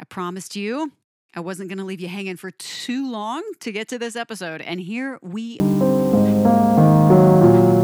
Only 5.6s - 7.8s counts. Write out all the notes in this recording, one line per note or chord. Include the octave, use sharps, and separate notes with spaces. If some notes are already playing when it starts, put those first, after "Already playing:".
Already playing: D3 G3 D#4
C4
G#2
A#3
D#3
F#3
A#2